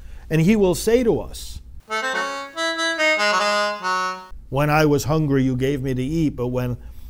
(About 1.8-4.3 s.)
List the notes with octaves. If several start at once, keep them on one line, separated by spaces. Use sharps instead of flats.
A3
C4
F#3 A3 C#4
E4
E4
D#4
G#3
F#3
G#3
F#3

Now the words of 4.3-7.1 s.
When I was hungry, you gave me to eat, but when